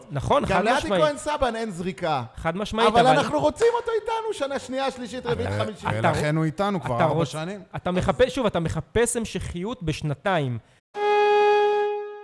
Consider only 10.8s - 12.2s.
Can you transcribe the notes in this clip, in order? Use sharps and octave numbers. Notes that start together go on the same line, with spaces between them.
G#4